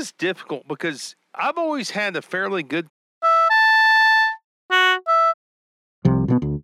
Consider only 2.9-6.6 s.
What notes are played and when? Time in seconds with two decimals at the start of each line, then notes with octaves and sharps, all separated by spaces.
3.23 E5
3.50 A5
4.71 F#4
5.07 E5
6.05 C2 C3 F3
6.28 B2 D3 B3
6.42 D2